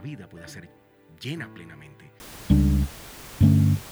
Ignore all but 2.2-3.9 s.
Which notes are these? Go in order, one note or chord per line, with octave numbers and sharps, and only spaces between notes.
C#2 C#3 G3 D4
G2 D3 A3 C#4